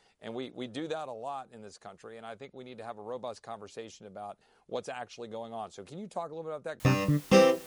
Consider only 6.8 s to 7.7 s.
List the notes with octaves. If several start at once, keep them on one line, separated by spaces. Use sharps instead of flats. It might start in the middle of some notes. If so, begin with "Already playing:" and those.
G2 C3
D3
E3 G3 C4 G4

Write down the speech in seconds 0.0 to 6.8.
And we, we do that a lot in this country, and I think we need to have a robust conversation about what's actually going on. So, can you talk a little bit about that?